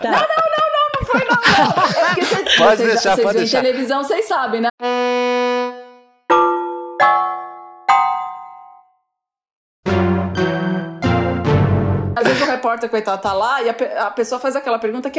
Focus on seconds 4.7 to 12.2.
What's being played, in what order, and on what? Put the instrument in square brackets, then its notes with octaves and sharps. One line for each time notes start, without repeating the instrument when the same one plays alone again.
[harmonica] B3
[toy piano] F4 B4 A5 D6
D#5 F#5 G#5 C#6 E6
F#5 G5 A#5 C6 D#6
[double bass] F#2 [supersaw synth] F#3 G3 F4
[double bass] E3 [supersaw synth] F#3 G6
[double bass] F2 [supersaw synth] A#2 C4 F5
[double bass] F#1 G2 [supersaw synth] A#2 D3 A3